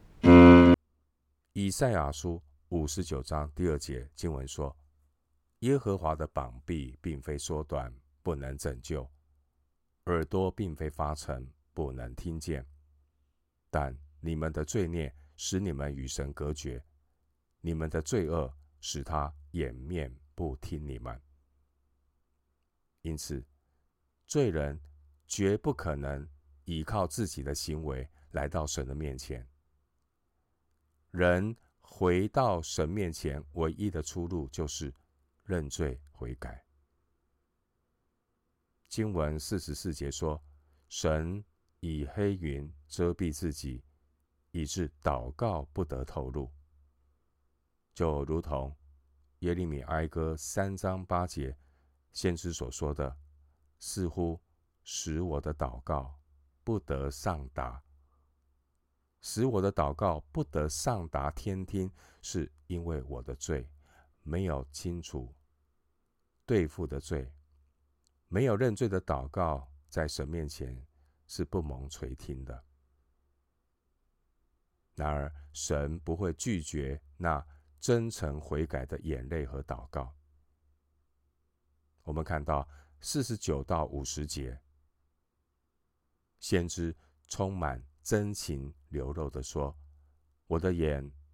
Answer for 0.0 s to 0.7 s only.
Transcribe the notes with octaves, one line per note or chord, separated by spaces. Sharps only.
F2